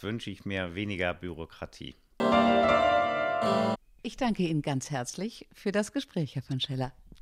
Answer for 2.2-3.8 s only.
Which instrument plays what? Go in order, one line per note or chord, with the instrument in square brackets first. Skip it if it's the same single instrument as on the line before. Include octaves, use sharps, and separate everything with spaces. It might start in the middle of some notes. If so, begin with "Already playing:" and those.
Already playing: [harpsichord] E2 C3 G3 A#3 D4 [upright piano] C5 E5
[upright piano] D5 F5
E5
D5 F5
[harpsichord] A2 E3 G3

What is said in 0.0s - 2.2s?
wünsche ich mir weniger Bürokratie.